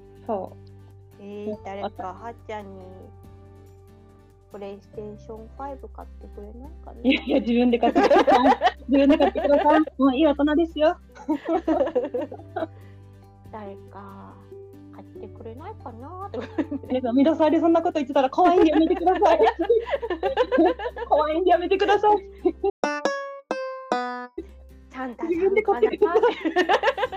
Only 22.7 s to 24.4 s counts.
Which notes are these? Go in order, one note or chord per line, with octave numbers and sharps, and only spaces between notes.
D4
C#5
C5
B3